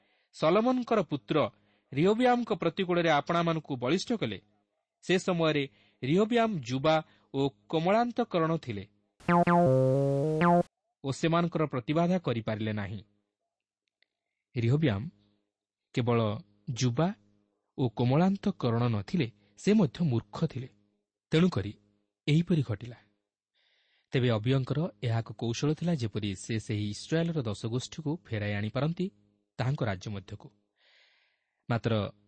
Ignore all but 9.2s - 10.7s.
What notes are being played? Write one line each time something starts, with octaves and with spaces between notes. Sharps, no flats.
F3
F3
C3
C#3
D#3
F3